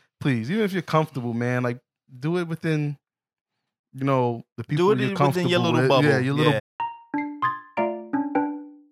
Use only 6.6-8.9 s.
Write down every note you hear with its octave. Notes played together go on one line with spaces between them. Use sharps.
A#5
D4 C7
C6 D#6 G#6 A6
A3 F4 D5 F5 A#5 D7
C#4 D4
D4 B4 G5